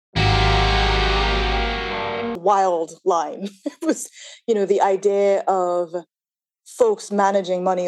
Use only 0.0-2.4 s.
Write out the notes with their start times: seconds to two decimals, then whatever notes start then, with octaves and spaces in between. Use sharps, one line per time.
0.16 G#1 F#3 G#3 A#3 F#4 G4
1.87 G2